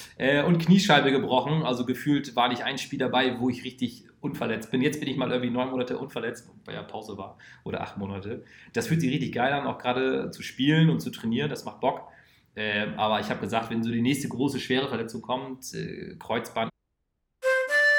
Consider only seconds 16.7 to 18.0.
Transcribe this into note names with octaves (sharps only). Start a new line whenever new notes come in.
C5
D5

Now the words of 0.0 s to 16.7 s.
Äh, und Kniescheibe gebrochen, also gefühlt war nicht ein Spiel dabei, wo ich richtig unverletzt bin. Jetzt bin ich mal irgendwie neun Monate unverletzt, weil ja Pause war, oder acht Monate. Das fühlt sich richtig geil an, auch gerade zu spielen und zu trainieren, das macht Bock. Ähm, aber ich habe gesagt, wenn so die nächste große schwere Verletzung kommt, äh, Kreuzband,